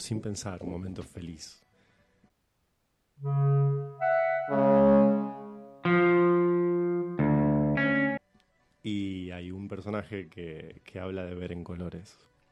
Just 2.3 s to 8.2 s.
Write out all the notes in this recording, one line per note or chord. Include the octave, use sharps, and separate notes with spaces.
C#3
E5 F#5
C#3 G#3
F3
D2
C#4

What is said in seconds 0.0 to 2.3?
sin pensar, un momento feliz.